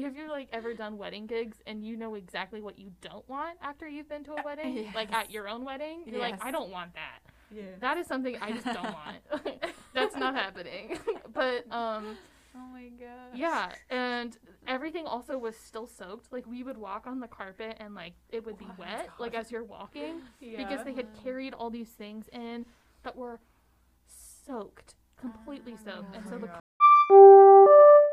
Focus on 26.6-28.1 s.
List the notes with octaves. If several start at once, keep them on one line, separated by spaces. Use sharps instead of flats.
D6
G4
D5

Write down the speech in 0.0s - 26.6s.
Have you like ever done wedding gigs and you know exactly what you don't want after you've been to a wedding, like Yes. at your own wedding? You're like, I don't want that. Yeah. That is something I just don't want. That's not happening. but um, oh my god. yeah, and everything also was still soaked. Like we would walk on the carpet and like it would be Oh my wet, like as you're walking Yeah. because they had carried all these things in that were soaked, completely Oh soaked, and my so the gosh.